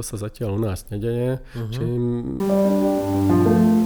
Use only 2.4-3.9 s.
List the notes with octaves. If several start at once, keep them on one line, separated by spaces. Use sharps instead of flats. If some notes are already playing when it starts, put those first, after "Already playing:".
Already playing: G3
D5
D4
G4
G2
G2
F3
A3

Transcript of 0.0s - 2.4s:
sa zatiaľ u nás nedeje. Uh-huh. Čím,